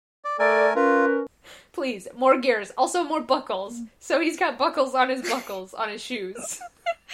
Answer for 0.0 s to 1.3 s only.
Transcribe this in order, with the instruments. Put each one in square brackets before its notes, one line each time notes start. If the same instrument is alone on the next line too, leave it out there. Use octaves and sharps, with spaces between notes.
[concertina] D5
[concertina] A3 A#4 G#5 [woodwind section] A4 D5
[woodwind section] C#4 A#4 B4 [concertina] F4